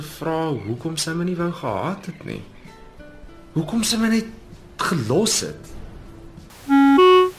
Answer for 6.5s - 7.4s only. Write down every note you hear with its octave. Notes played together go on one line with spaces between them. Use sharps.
C#4
F#4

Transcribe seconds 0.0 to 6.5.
vra hoekom sy my nie wou gehad het nie. Hoekom sy my net gelos het?